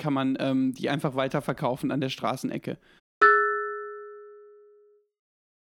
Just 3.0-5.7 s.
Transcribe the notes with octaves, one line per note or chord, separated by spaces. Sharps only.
G#4 E6 F#6 A6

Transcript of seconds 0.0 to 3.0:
kann man ähm, die einfach weiterverkaufen an der Straßenecke.